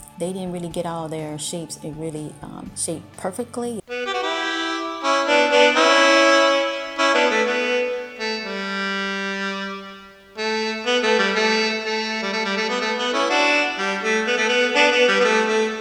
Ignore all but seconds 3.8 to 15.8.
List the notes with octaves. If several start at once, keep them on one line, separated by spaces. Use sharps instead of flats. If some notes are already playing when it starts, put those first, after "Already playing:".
B3
G4
F#4
E4 G4
C#4 E4
B3 D4
B3 D4
C#4 E4
C#4 E4
B3 D4
A3
B3
A3
G3
A3
B3
A3
G3
A3
A3
G3
A3
G3
A3
B3
A3
B3
C#4 E4
D4 F#4
G3
A3
B3
A3
B3
B3 D4
B3
G3
B3
A3
A3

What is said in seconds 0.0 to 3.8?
they didn't really get all their shapes it really um, shaped perfectly.